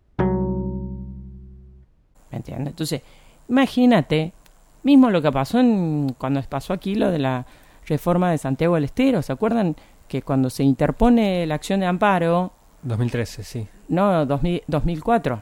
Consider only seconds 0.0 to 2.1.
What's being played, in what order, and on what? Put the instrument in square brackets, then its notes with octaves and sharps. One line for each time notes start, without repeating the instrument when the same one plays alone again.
[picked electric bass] C2 F#3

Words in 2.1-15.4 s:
¿me entiendes? Entonces, imagínate, mismo lo que pasó en, cuando pasó aquí lo de la reforma de Santiago del Estero, ¿se acuerdan que cuando se interpone la acción de amparo, 2013, sí. no, 2000 2004.